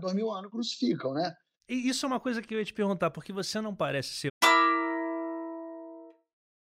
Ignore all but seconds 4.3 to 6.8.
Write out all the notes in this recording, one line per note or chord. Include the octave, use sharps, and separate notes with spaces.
E4 A#4 D6 E6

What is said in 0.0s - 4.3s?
dois mil anos crucificam, né? E isso é uma coisa que eu ia te perguntar, porque você não parece ser